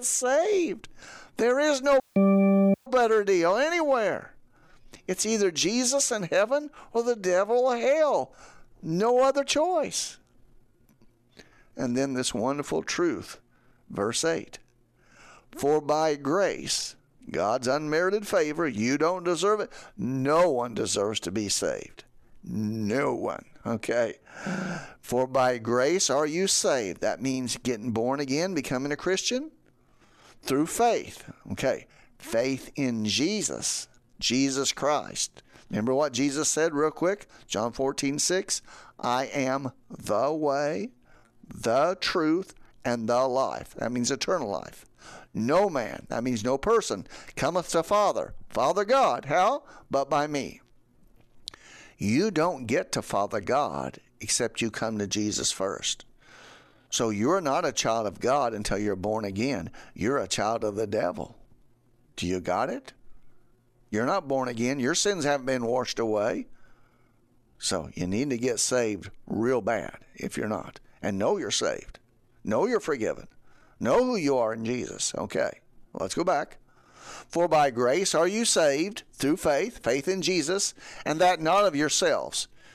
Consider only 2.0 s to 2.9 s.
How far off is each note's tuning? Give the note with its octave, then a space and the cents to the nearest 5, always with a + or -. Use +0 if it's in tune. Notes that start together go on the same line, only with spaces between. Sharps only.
G3 +0 D5 +0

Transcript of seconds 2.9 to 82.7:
better deal anywhere. It's either Jesus in heaven or the devil in hell. No other choice. And then this wonderful truth, verse 8 For by grace, God's unmerited favor, you don't deserve it. No one deserves to be saved. No one. Okay. For by grace are you saved. That means getting born again, becoming a Christian through faith. Okay. Faith in Jesus, Jesus Christ. Remember what Jesus said, real quick? John 14, 6. I am the way, the truth, and the life. That means eternal life. No man, that means no person, cometh to Father, Father God. How? But by me. You don't get to Father God except you come to Jesus first. So you're not a child of God until you're born again. You're a child of the devil. Do you got it? You're not born again. Your sins haven't been washed away. So you need to get saved real bad if you're not. And know you're saved. Know you're forgiven. Know who you are in Jesus. Okay, let's go back. For by grace are you saved through faith, faith in Jesus, and that not of yourselves.